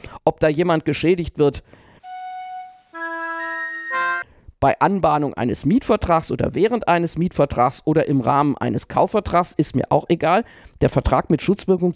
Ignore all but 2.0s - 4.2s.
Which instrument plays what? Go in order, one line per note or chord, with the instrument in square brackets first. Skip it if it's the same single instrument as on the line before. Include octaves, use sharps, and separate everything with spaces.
[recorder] F#5
[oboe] E4 [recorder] G#6
[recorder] E6
A#6
[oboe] F4 [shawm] C5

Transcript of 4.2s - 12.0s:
bei Anbahnung eines Mietvertrags oder während eines Mietvertrags oder im Rahmen eines Kaufvertrags ist mir auch egal. Der Vertrag mit Schutzwirkung